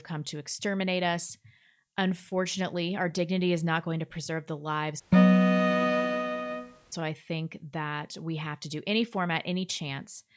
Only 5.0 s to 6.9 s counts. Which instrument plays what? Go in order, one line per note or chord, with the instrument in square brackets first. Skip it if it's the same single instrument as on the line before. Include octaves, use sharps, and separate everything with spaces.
[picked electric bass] F#3 [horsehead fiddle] B3 D#5